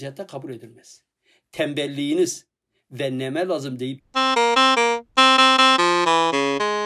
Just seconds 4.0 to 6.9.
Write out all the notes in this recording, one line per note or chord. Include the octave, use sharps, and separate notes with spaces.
C4
A#3
C4
A#3
C4
C4
C4
F3
E3
C#3
G#3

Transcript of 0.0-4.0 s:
cihette kabul edilmez. Tembelliğiniz, ve neme lazım deyip